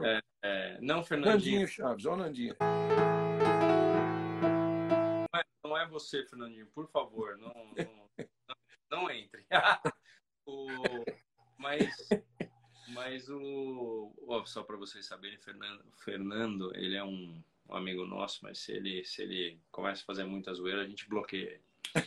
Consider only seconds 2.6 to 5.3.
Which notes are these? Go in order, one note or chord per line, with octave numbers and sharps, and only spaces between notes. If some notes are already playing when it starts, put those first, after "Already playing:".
Already playing: A2 E3 G#4
A4
A2 E3 G#4
A4
A2 E3 G#4
E4
F#4
A2 E3
A2 E3 E4
A2 E3 E4